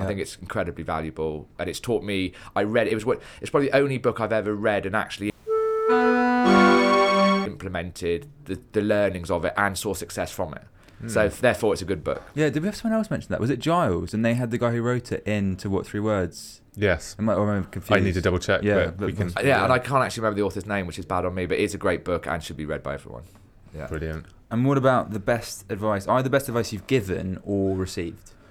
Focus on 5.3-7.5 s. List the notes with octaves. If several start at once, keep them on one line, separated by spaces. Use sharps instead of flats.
A4
B3
G3 F4 C#6
D5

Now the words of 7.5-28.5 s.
implemented the the learnings of it and saw success from it. Hmm. So therefore, it's a good book. Yeah, did we have someone else mention that? Was it Giles? And they had the guy who wrote it into what3words? Yes. Am I, or am I confused? I need to double check, Yeah, but but we can. Yeah, Yeah. and I can't actually remember the author's name, which is bad on me, but it's a great book and should be read by everyone. Yeah. Brilliant. And what about the best advice? Either the best advice you've given or received?